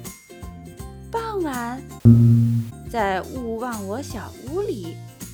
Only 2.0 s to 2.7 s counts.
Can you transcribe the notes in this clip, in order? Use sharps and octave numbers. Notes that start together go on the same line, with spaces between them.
A#2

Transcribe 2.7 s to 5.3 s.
在勿忘我小屋里。